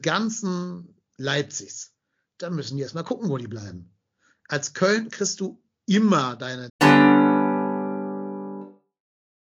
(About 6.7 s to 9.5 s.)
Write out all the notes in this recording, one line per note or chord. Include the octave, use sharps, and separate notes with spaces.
D3 G3 B3 C#4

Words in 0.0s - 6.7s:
ganzen Leipzigs, da müssen die erstmal gucken, wo die bleiben. Als Köln kriegst du immer deine,